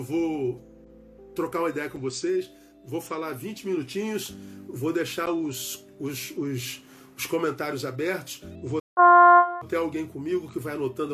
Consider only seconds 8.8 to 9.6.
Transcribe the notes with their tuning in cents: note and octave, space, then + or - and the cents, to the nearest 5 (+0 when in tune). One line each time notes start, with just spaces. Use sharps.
F4 +10